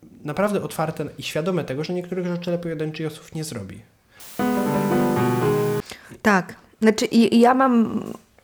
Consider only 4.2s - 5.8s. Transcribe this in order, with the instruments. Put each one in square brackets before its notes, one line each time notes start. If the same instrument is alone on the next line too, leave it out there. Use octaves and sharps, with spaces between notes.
[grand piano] G#3 [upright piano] B3
[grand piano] G3
[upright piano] D3
[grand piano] G3
[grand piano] F3 [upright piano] B3
[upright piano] B2
[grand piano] D#3 [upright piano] G#3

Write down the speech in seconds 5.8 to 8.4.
Tak. Znaczy ja mam